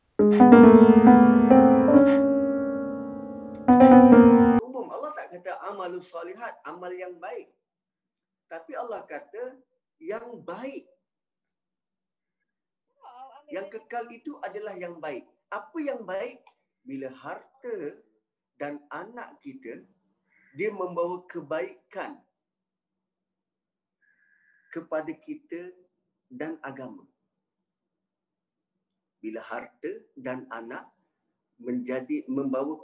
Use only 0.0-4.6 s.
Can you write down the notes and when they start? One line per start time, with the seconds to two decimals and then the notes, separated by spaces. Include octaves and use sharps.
0.19 G#3
0.40 B3
0.52 A#3
0.63 A3
1.07 B3
1.50 C4
1.88 D4
1.94 C#4
3.68 B3
3.80 C4
3.91 B3
4.12 A#3